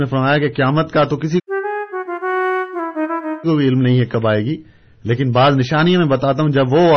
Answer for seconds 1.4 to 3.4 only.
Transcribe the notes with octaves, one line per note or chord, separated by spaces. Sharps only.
G4
G#4
F#4
F4
F#4
F4
E4
D#4
E4
D#4